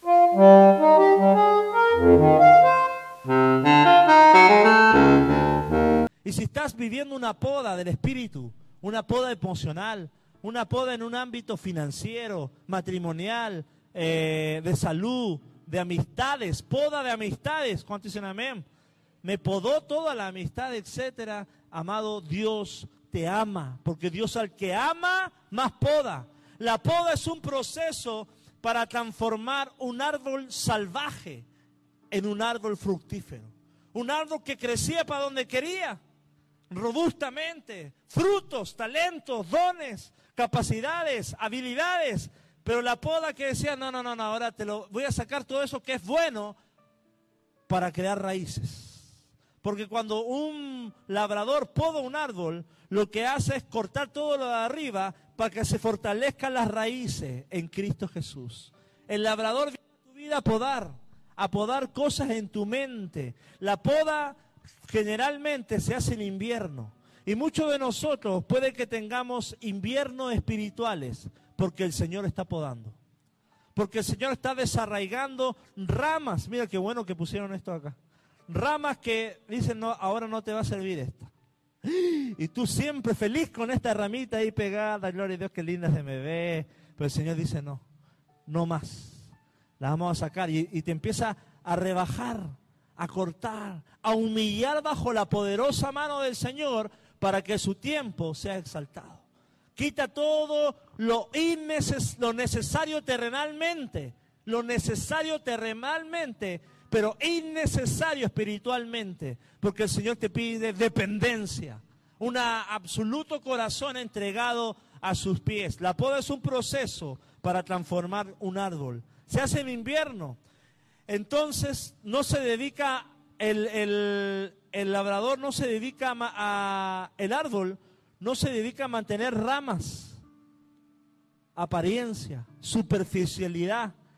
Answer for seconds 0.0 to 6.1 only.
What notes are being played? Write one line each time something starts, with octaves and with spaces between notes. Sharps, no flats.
F4
G3
D#4
G4
G3
G#4
A#4
F2
D#3
F5
C5
C3
D3
F4
D#4
F#3
G#3
A3
C#2
D2
D#2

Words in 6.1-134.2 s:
Y si estás viviendo una poda del Espíritu, una poda emocional, una poda en un ámbito financiero, matrimonial, eh, de salud, de amistades, poda de amistades. ¿Cuántos dicen amén? Me podó toda la amistad, etcétera. Amado Dios te ama, porque Dios al que ama, más poda. La poda es un proceso para transformar un árbol salvaje en un árbol fructífero. Un árbol que crecía para donde quería, robustamente, frutos, talentos, dones, capacidades, habilidades. Pero la poda que decía, no, no, no, no, ahora te lo voy a sacar todo eso que es bueno para crear raíces. Porque cuando un labrador poda un árbol, lo que hace es cortar todo lo de arriba para que se fortalezcan las raíces en Cristo Jesús. El labrador viene a tu vida a podar, a podar cosas en tu mente. La poda generalmente se hace en invierno. Y muchos de nosotros puede que tengamos inviernos espirituales porque el Señor está podando. Porque el Señor está desarraigando ramas. Mira qué bueno que pusieron esto acá. Ramas que dicen, no, ahora no te va a servir esta. Y tú siempre feliz con esta ramita ahí pegada, gloria a Dios, qué linda se me ve. Pero el Señor dice, no, no más. La vamos a sacar y, y te empieza a rebajar, a cortar, a humillar bajo la poderosa mano del Señor para que su tiempo sea exaltado. Quita todo lo, inneces lo necesario terrenalmente, lo necesario terrenalmente pero innecesario espiritualmente, porque el Señor te pide dependencia, un absoluto corazón entregado a sus pies. La poda es un proceso para transformar un árbol. Se hace en invierno. Entonces no se dedica, el, el, labrador no se dedica a, el árbol no se dedica a mantener ramas, apariencia, superficialidad.